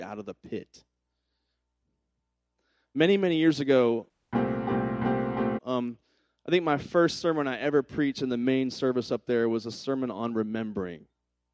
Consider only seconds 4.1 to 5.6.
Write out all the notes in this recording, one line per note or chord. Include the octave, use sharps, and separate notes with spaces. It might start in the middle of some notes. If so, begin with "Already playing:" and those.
C2 A#2 A3 C4 G4
C2 A#2 A3 C4 G4
C2 A#2 A3 C4 G4
A#2 A3 C4 G4